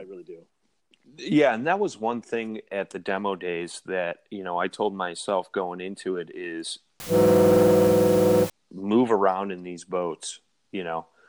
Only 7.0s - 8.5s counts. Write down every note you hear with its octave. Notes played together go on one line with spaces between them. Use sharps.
G#2 E3 F#3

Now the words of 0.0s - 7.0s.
I really do. Yeah, and that was one thing at the demo days that you know I told myself going into it is